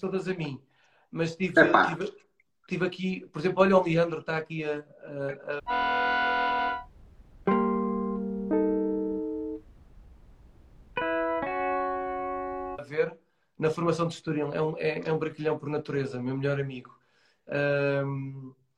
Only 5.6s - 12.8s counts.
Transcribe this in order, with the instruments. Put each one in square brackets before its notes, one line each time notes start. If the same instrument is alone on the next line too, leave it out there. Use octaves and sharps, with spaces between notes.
[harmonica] F5 F#5 B5
[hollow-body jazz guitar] G3 A#3 [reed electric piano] G4 C6
[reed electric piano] D#4 A4
[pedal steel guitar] E4 B4
C#4 F#4